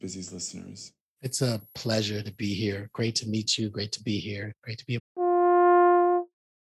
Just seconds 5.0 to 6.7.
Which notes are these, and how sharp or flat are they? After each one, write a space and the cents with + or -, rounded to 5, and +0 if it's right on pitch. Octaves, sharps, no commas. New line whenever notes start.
F4 +15